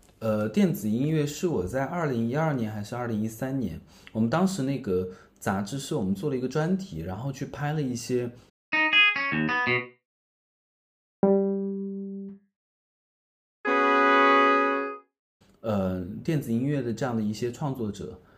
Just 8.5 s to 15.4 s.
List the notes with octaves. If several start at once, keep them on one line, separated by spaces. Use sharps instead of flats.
D#4
G#4
C#4
D#2
B3
B2
G3
B3 C#4 F#4 G#4 B4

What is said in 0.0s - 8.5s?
呃电子音乐是我在二零一二年还是二零一三年，我们当时那个杂志是我们做了一个专题，然后去拍了一些